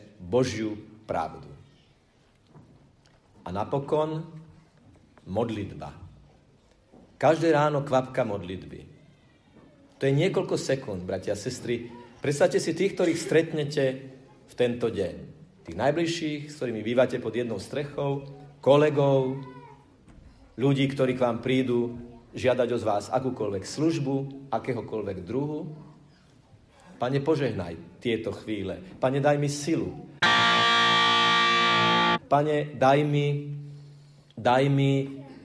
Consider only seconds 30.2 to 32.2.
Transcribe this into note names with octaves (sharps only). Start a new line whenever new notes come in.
F3 A#3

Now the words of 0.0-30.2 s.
Božiu pravdu. A napokon modlitba. Každé ráno kvapka modlitby. To je niekoľko sekúnd, bratia a sestry. Predstavte si tých, ktorých stretnete v tento deň. Tých najbližších, s ktorými bývate pod jednou strechou, kolegov, ľudí, ktorí k vám prídu žiadať od vás akúkoľvek službu, akéhokoľvek druhu. Pane, požehnaj tieto chvíle. Pane, daj mi silu.